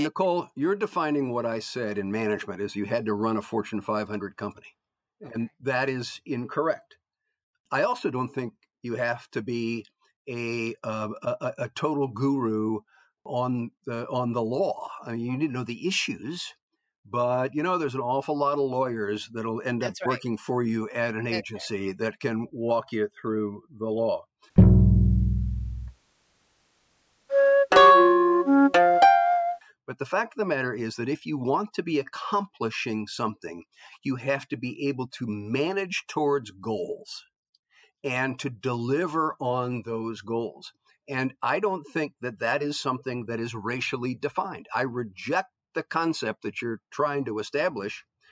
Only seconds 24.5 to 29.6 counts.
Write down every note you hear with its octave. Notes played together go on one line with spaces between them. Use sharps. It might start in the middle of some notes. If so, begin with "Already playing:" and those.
B1 F2 G#2 F#3
C#5
F#3 G4 C#5
F4
C#4
F3 F5
G5